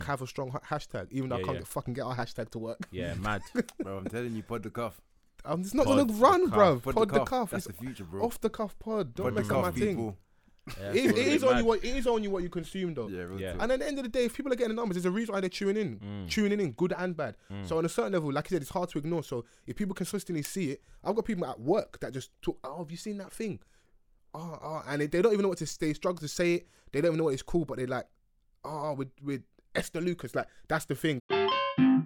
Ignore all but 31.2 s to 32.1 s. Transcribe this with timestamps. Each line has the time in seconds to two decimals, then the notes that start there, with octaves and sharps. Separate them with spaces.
31.30 G4 F5 A5
31.48 C#5 C6
31.78 D#3 C4